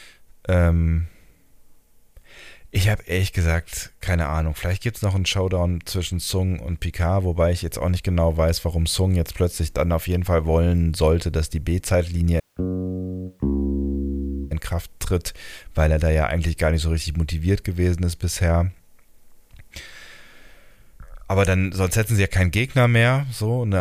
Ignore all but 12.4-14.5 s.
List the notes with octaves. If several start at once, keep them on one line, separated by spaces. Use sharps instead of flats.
F#2
C#2